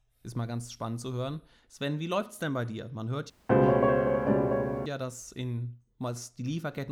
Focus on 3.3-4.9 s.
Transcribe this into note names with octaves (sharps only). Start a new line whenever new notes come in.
C#2 B2 G3 C5
C#5
C#5
C5
C#5
C#2 B2 G3 D5
C#5